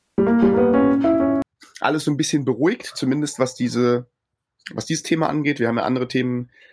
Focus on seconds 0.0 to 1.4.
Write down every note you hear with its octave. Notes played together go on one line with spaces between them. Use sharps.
G3
A#3
G3
A#3
B3
C#4
E4
C#4